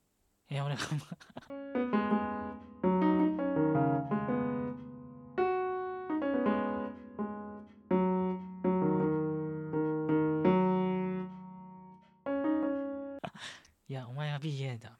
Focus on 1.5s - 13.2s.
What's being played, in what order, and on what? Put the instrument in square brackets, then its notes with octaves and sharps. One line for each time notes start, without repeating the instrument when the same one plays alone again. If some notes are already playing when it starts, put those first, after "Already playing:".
Already playing: [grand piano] C#4
B3
G#3
G#3
F#3
D#4
D#4
C#4
D#3
C#3
G#3
B3
F#4
D#4
C#4
B3
G#3
G#3
F#3
F#3
D#3
D#3
D#3
D#3
F#3
C#4
D#4
C#4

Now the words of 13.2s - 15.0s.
いや、お前は BA だ。